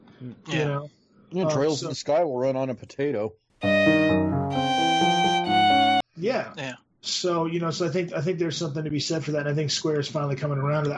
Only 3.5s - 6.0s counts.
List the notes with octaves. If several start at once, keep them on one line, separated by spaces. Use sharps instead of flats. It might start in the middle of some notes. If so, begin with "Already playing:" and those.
G2 D#5
D#3
F#2
C#3
C4 G5
E3
F3
F3
G#2 F#5
C#4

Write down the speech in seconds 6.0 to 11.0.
Yeah. Yeah. So you know, so I think I think there's something to be said for that. And I think Square is finally coming around to that.